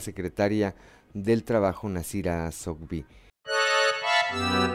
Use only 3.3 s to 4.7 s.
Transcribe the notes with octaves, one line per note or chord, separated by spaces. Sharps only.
A4 C#5 D#5 F#6
E5 F5 A5 B5 C#6
F#2 B3 G4 E6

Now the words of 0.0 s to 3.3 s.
secretaria del Trabajo, Nasira Sogbi.